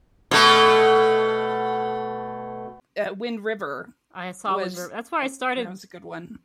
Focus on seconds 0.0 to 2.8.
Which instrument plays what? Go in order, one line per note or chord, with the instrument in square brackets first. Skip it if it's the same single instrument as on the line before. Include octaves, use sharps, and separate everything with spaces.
[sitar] B2 A3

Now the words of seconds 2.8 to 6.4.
uh, uh, Wind River, I saw was- Wind River. That's why I started that was a good one.